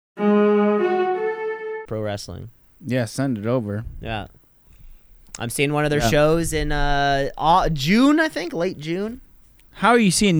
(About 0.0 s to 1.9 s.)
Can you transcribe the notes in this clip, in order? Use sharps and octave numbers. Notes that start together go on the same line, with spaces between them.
G#3
F#4
A4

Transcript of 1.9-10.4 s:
Pro Wrestling. Yeah, send it over. Yeah. I'm seeing one of their Yeah. shows in uh, June, I think, late June. How are you seeing